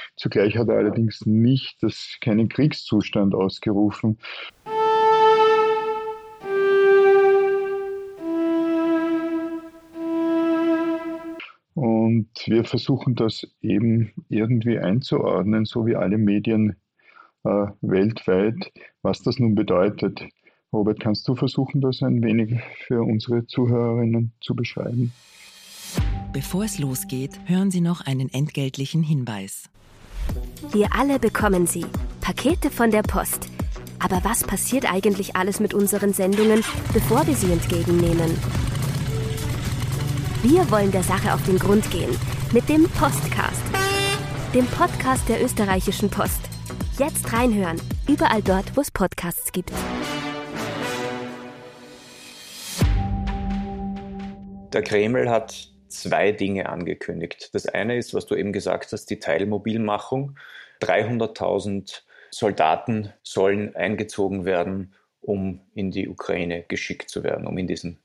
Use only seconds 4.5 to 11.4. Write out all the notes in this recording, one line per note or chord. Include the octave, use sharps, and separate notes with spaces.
A4
G4
E4
E4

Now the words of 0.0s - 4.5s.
Zugleich hat er allerdings nicht das, keinen Kriegszustand ausgerufen.